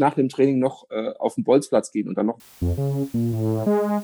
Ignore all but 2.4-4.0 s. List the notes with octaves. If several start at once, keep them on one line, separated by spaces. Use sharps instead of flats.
F2
C#3
A#2
A2
G#3